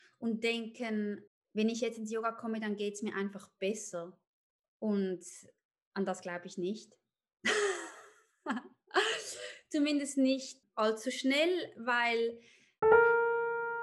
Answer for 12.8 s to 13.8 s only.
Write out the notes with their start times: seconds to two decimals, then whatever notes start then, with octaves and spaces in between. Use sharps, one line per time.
12.82 A4
12.92 A#4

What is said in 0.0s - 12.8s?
und denken, wenn ich jetzt ins Yoga komme, dann geht es mir einfach besser. Und an das glaube ich nicht. Zumindest nicht allzu schnell, weil